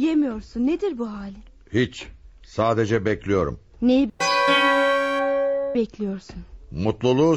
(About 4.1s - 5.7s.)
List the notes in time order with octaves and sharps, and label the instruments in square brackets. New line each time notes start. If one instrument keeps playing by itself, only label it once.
[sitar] B4 [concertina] C#5 G5
[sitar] C#4